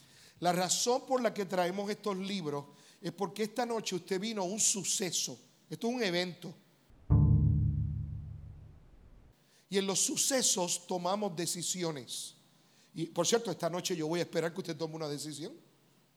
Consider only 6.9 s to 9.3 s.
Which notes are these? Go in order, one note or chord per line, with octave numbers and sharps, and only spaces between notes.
A1 D#2 G#2 D3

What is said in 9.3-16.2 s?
Y en los sucesos tomamos decisiones. Y por cierto, esta noche yo voy a esperar que usted tome una decisión.